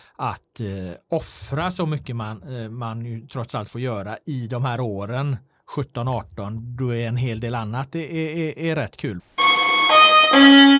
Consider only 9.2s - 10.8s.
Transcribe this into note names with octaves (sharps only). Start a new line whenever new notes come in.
C#6
D#5
C#4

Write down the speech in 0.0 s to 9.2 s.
att eh, offra så mycket man, eh, man ju trots allt får göra i de här åren. 17-18, då är en hel del annat är, är, är rätt kul.